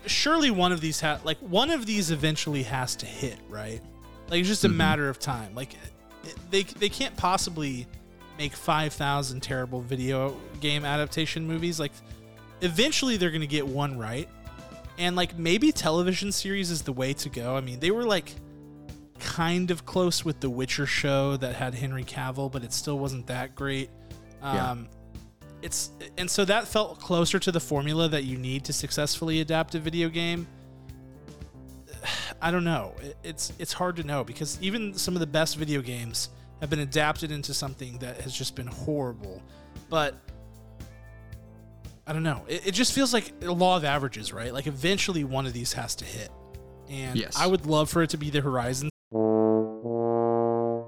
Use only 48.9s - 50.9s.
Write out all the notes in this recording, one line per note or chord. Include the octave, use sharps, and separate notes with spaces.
A2
A#2